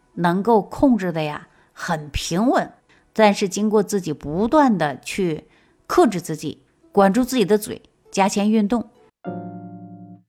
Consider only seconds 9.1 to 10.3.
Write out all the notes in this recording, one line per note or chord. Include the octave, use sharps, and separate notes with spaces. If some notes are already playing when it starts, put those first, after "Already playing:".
A2 F3 F#3 D4 F5